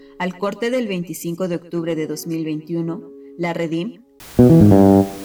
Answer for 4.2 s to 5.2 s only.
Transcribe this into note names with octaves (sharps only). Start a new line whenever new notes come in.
B2
E3
G#2
G2